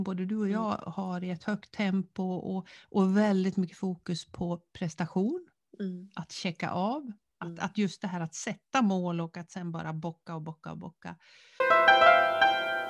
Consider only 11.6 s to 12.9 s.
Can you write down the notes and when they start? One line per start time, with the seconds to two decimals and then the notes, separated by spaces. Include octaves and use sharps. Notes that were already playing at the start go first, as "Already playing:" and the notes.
Already playing: B4 C5
11.70 E5
11.88 G5
12.01 E5
12.06 F5
12.41 G5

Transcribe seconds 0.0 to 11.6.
både du och mm. jag har i ett högt tempo och, och väldigt mycket fokus på prestation, mm. att checka av, att, mm. att just det här att sätta mål och att sen bara bocka och bocka och bocka